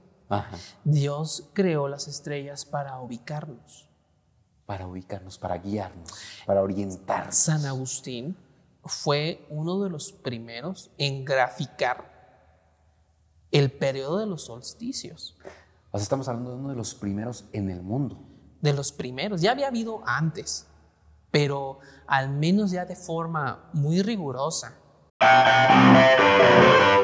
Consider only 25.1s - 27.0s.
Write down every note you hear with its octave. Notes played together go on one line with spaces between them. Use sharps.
E5 G5
E5 G5
B2 G3 C4 G5
C5 E5
G4 B4
E5
C3 F#3 A3 B4 D5
A4 C5
C5
G4 B4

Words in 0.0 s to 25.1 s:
Ajá. Dios creó las estrellas para ubicarnos. Para ubicarnos, para guiarnos, para orientarnos. San Agustín fue uno de los primeros en graficar el periodo de los solsticios. O sea, estamos hablando de uno de los primeros en el mundo. De los primeros. Ya había habido antes, pero al menos ya de forma muy rigurosa.